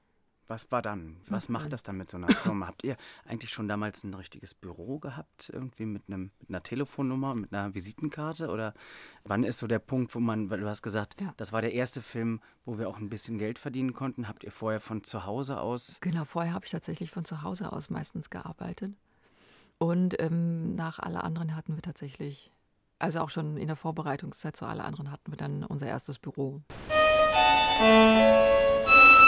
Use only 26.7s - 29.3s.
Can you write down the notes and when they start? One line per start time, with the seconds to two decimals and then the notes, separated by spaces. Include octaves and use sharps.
26.91 D#5
27.34 F#5 A5
27.78 A3
28.17 C#5
28.87 E6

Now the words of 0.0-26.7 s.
Was war dann? Was macht das dann mit so einer Firma? Habt ihr eigentlich schon damals ein richtiges Büro gehabt, irgendwie mit, einem, mit einer Telefonnummer, mit einer Visitenkarte? Oder wann ist so der Punkt, wo man, weil du hast gesagt, ja. das war der erste Film, wo wir auch ein bisschen Geld verdienen konnten. Habt ihr vorher von zu Hause aus? Genau, vorher habe ich tatsächlich von zu Hause aus meistens gearbeitet. Und ähm, nach alle anderen hatten wir tatsächlich also auch schon in der Vorbereitungszeit zu alle anderen hatten wir dann unser erstes Büro